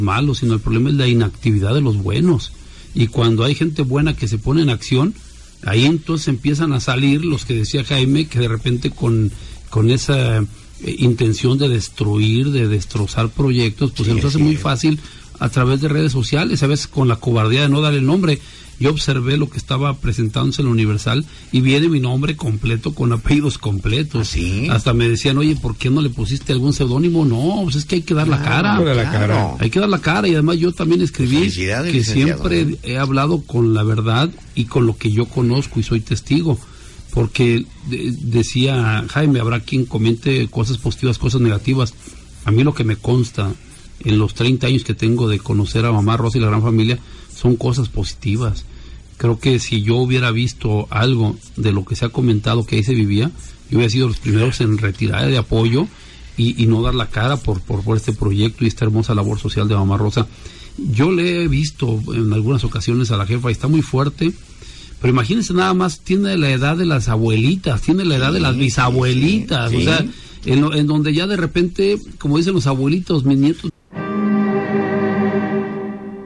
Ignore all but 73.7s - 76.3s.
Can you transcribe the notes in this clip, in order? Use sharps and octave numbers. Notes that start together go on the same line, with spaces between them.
G#2 C3 D#3 G3 G#3 G4